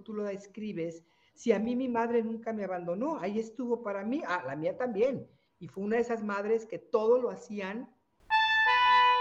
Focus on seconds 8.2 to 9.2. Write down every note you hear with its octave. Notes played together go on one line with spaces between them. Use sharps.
A5
B4